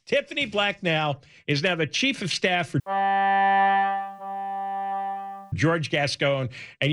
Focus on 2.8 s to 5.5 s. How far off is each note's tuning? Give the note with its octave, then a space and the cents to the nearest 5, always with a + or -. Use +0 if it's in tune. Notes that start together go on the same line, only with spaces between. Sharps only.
G3 +0
G3 +0